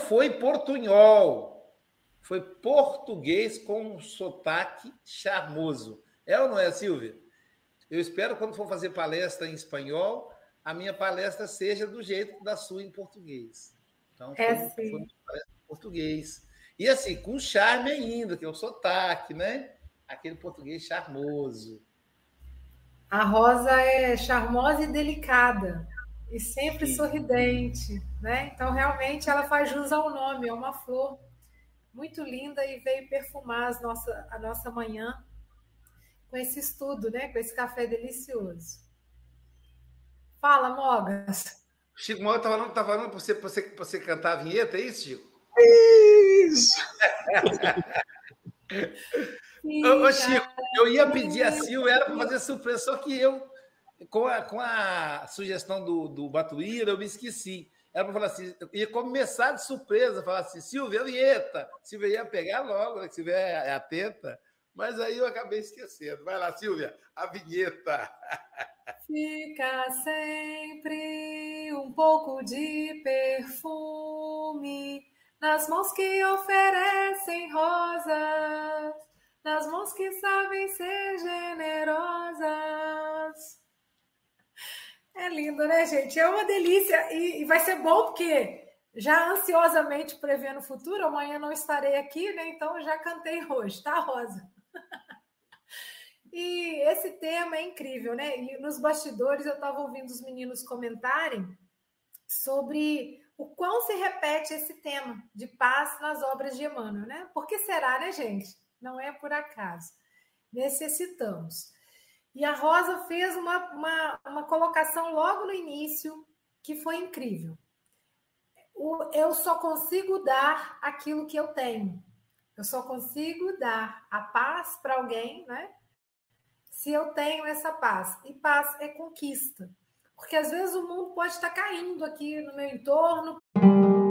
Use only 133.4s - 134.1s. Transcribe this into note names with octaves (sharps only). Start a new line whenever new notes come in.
G#3
G3
G#3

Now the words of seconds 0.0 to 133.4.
foi portunhol, foi português com um sotaque charmoso. É ou não é, Silvia? Eu espero, quando for fazer palestra em espanhol, a minha palestra seja do jeito da sua em português. Então, foi, é, sim. foi uma palestra em português. E assim, com charme ainda, que é o sotaque, né? Aquele português charmoso. A Rosa é charmosa e delicada e sempre Sim. sorridente, né? Então realmente ela faz jus ao nome, é uma flor muito linda e veio perfumar as nossa, a nossa manhã com esse estudo, né? Com esse café delicioso. Fala, Mogas. Chico Moga estava falando, tá falando para você, você, você cantar a vinheta, é isso, Chico? Isso! Ô, Chico, eu ia pedir a Silvia, era para fazer surpresa, só que eu, com a, com a sugestão do, do Batuíra, eu me esqueci. Era para falar assim, ia começar de surpresa, falar assim, Silvia, vinheta. Silvia ia pegar logo, né, que Silvia é, é atenta. Mas aí eu acabei esquecendo. Vai lá, Silvia, a vinheta. Fica sempre um pouco de perfume nas mãos que oferecem rosas nas mãos que sabem ser generosas. É lindo, né, gente? É uma delícia e, e vai ser bom porque já ansiosamente prevendo o futuro, amanhã não estarei aqui, né? Então já cantei hoje, tá, Rosa? E esse tema é incrível, né? E nos bastidores eu estava ouvindo os meninos comentarem sobre o quão se repete esse tema de paz nas obras de Emmanuel, né? Por que será, né, gente? não é por acaso. Necessitamos. E a Rosa fez uma, uma, uma colocação logo no início que foi incrível. O, eu só consigo dar aquilo que eu tenho. Eu só consigo dar a paz para alguém, né? Se eu tenho essa paz. E paz é conquista. Porque às vezes o mundo pode estar caindo aqui no meu entorno,